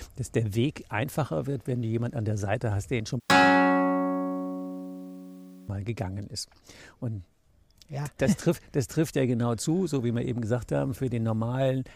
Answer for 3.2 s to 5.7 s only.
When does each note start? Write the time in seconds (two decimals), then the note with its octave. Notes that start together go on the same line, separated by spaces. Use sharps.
3.30 F#3 C#4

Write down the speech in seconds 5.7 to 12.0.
mal gegangen ist. Und ja. Das trifft, das trifft ja genau zu, so wie wir eben gesagt haben, für den normalen,